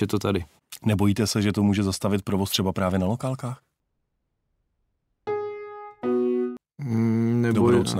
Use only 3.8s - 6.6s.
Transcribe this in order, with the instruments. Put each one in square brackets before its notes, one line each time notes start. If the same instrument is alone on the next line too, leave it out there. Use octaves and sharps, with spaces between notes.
[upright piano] G#4
[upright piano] B3 [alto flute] F#4